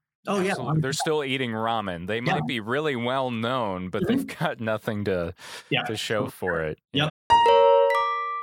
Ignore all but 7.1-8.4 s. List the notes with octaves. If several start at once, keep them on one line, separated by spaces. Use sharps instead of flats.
A#5
A#4 C#5
D6 B6